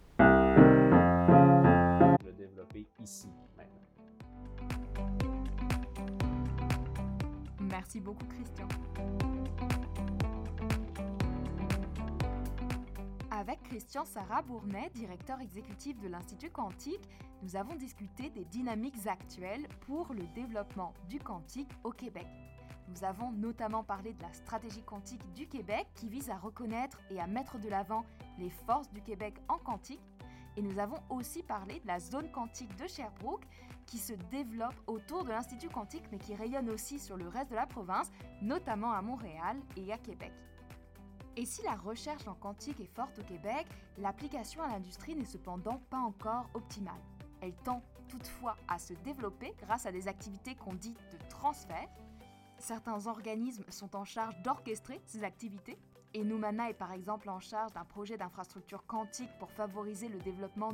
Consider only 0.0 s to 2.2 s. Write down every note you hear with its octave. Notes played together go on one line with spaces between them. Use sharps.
C2
C3 D#3 G3
F2
C#3 F3
F2
C#3 F3